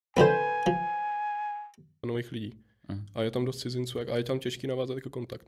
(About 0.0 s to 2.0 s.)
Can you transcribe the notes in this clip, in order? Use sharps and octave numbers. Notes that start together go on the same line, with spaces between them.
D3 F3 C4 B4 C5 G#5
F3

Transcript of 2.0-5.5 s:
nových lidí. Mhm. A je tam dost cizinců a je tam těžký navázat jako kontakt